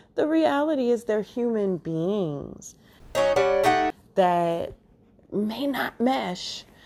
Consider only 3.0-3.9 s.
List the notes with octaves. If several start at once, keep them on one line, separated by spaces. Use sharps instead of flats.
F#3 C#4 D#4
G3 C#4 D5 F#5
A3 D#4 G4 F#5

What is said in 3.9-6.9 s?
that may not mesh.